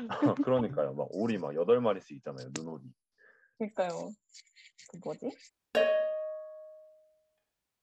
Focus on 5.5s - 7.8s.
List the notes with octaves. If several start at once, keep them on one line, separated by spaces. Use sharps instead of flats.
C#5 D#5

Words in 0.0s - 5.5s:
그러니까요. 막 오리 막 여덟 마리씩 있잖아요. 눈오리. 그러니까요. 그 뭐지?